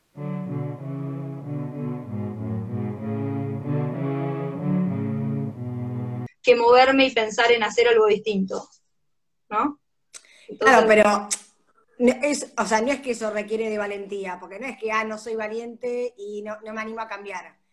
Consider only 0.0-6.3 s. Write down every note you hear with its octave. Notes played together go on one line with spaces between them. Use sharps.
D3 F#3
B2 D3
C#3 E3
B2 D3
B2 D3
G#2 B2
F#2 A2
G#2 B2
A2 C#3
B2 D3
C#3 E3
D3 F#3
A2 C#3
G#2 B2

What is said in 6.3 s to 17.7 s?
que moverme y pensar en hacer algo distinto, ¿no? claro, pero es, o sea, no es que eso requiere de valentía, porque no es que, ah, no soy valiente y no, me animo a cambiar.